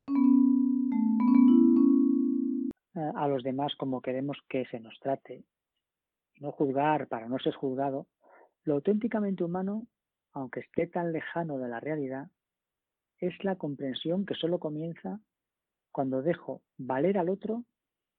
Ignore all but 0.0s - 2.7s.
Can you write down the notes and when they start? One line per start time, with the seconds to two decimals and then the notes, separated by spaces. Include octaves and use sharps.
0.08 C#4
0.15 B3
0.24 C#4
0.92 A3
1.20 B3
1.28 C#4
1.35 B3
1.48 E4
1.77 C#4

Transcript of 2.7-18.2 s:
eh, a los demás como queremos que se nos trate, no juzgar para no ser juzgado, lo auténticamente humano, aunque esté tan lejano de la realidad, es la comprensión que solo comienza cuando dejo valer al otro